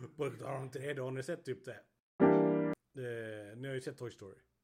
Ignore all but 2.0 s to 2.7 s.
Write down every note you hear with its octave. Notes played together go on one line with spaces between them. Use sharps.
E3 G3 A#3 D4 G4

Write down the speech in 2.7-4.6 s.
Eh, ni har ju sett Toy Story.